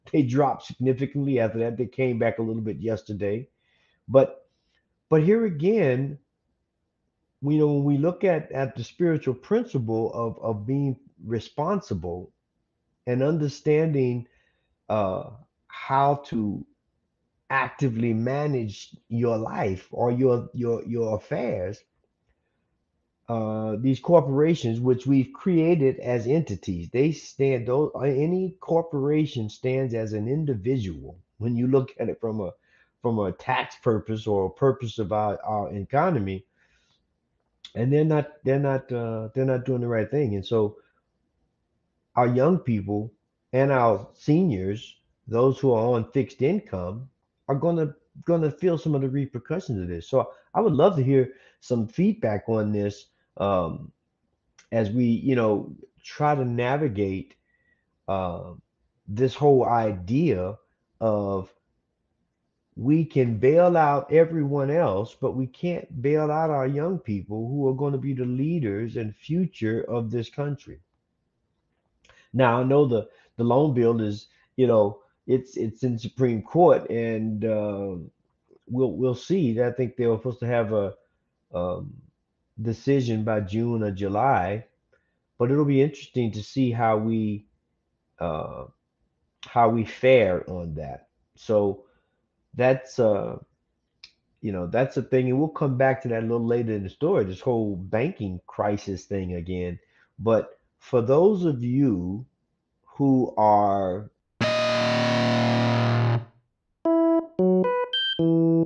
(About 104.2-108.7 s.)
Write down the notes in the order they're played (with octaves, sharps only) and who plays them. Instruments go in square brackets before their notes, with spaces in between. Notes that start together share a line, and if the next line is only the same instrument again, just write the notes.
[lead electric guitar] A#2 D#5
[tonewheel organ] E4
F#3
B4
G6
E3